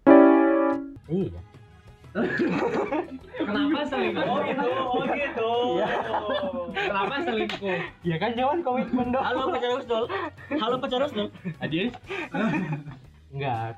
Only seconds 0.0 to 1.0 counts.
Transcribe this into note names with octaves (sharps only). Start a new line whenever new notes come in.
C#4 E4 G4 D5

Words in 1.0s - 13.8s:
iya Kenapa selingkuh? Oh gitu, oh gitu. Iya. Kenapa selingkuh? ya kan cuman komitmen doang Halo pacar Husnul. Halo pacar Husnul. Ajis? enggak